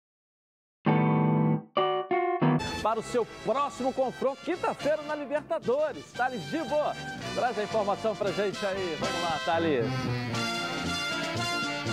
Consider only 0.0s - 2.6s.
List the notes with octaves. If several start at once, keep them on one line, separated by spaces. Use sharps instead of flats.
A2 D#3 G3 B3 A4
F#4 D5
F4 F#4
D#3 E3 F#3 A#3 B3